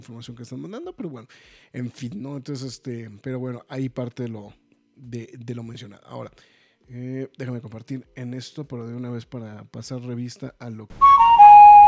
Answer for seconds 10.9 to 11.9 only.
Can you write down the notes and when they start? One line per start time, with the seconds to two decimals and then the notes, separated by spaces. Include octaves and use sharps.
11.02 C#6
11.19 A#5
11.38 G#5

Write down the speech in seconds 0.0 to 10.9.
información que están mandando, pero bueno, en fin, ¿no? Entonces, este, pero bueno, ahí parte de lo, de, de lo mencionado. Ahora, eh, déjame compartir en esto, pero de una vez para pasar revista a lo